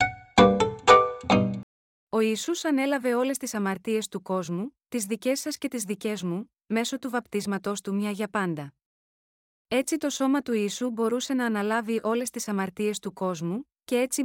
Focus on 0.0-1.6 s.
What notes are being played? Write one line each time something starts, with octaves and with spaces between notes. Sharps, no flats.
F#5
G3 A#3 D4 F#4 B4
A4
G4 A4 B4 D#5 F#5 D6
G2 B2 D#4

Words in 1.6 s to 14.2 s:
Ο Ιησούς ανέλαβε όλες τις αμαρτίες του κόσμου, τις δικές σας και τις δικές μου, μέσω του βαπτίσματός του μια για πάντα. Έτσι το σώμα του Ιησού μπορούσε να αναλάβει όλες τις αμαρτίες του κόσμου, και έτσι